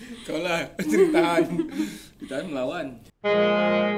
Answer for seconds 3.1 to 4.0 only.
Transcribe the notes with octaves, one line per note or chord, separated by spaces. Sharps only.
A#2 F3 G#3
A#2 F3